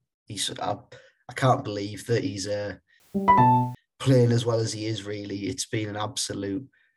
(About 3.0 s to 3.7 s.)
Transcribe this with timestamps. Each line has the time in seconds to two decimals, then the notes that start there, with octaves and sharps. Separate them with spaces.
3.14 G3
3.28 B5
3.38 B2 A5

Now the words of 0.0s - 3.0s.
he's. I, I can't believe that he's uh,